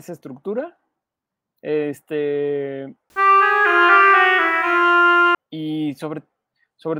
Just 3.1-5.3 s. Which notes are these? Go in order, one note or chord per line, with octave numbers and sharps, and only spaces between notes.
G4
G#4
F4
G4
F#4
E4
F4